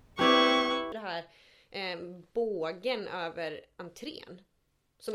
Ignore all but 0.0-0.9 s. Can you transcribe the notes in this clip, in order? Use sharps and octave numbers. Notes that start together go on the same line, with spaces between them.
C4 E4 G4 B4 C#5 D5 C#6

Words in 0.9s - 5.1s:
det här eh, bågen över entrén. Som